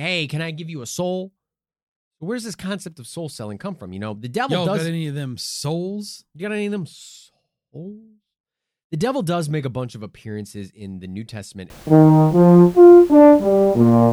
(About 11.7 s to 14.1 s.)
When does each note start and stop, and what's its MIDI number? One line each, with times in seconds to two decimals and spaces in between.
11.88 12.27 51
12.33 12.62 53
12.77 12.99 65
13.10 13.33 62
13.40 13.70 55
13.75 14.08 46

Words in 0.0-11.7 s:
hey, can I give you a soul? Where's this concept of soul selling come from? You know, the devil Y'all does. got any of them souls? You got any of them souls? The devil does make a bunch of appearances in the New Testament